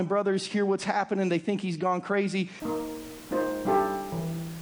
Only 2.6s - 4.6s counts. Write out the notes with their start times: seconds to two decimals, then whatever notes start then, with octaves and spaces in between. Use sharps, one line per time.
2.62 A#3 D#4
3.31 G#3 A#3 D#4 F4 C5
3.65 G3 D4 E4 G4 A4
4.12 E3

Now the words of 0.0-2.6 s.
and brothers hear what's happening. They think he's gone crazy.